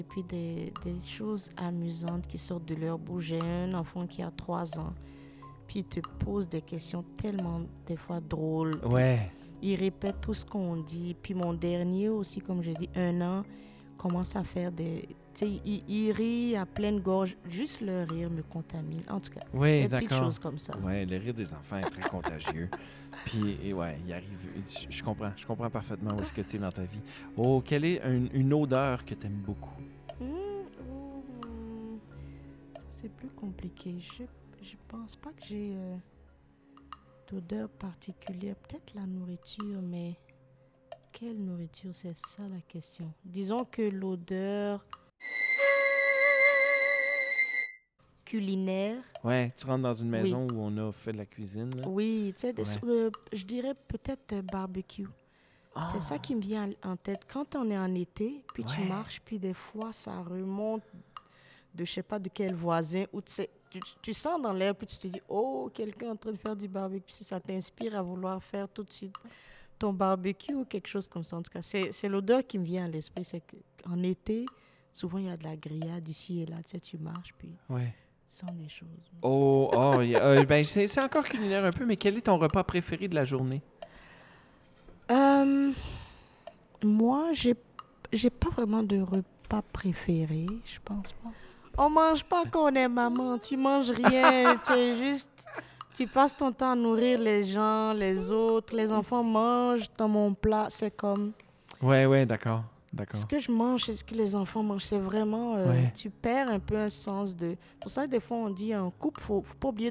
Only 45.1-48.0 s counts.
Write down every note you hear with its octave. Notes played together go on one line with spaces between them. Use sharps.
B6 C7
C#5